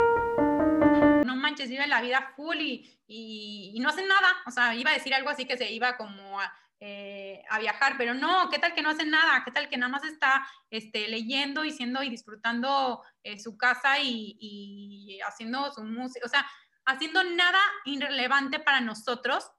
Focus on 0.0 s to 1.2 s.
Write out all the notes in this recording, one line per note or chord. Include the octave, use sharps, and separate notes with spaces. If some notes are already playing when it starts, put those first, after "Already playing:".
Already playing: A#4
A#4
D4
D#4
D4
D4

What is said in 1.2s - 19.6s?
no manches, vive la vida full y, y, no hace nada. O sea, iba a decir algo así que se iba como a, eh, a, viajar, pero no, ¿qué tal que no hace nada? ¿Qué tal que nada más está este, leyendo y siendo y disfrutando eh, su casa y, y haciendo su música? O sea, haciendo nada irrelevante para nosotros